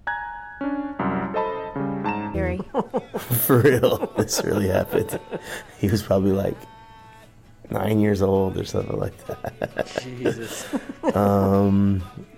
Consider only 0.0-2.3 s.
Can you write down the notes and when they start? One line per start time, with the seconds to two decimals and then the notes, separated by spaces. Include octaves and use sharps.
0.07 G#5 A#5 F#6 G#6
0.61 C#4 D4
0.99 C2 F#2
1.34 A4 C5 D#5 A5 B5
1.76 C#3 G3
2.04 G#2 A5 A#5 E7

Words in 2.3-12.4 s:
scary. for real, this really happened. He was probably like nine years old or something like that. Jesus. um,